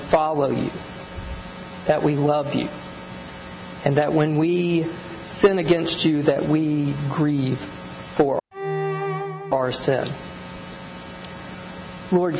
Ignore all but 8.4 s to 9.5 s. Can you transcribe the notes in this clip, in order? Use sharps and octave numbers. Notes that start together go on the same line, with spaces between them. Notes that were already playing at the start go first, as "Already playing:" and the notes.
D#3 G4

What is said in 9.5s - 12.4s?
our sin. Lord